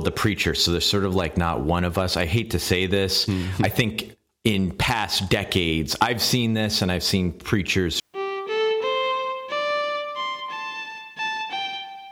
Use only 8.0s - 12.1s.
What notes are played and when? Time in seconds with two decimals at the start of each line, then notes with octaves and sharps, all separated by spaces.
8.15 G4
8.48 A4
8.82 C5
9.49 D5
10.16 C6
10.50 A5
11.18 A5
11.51 G5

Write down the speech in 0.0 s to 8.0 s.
the preacher. So they're sort of like not one of us. I hate to say this. Mm-hmm. I think in past decades, I've seen this and I've seen preachers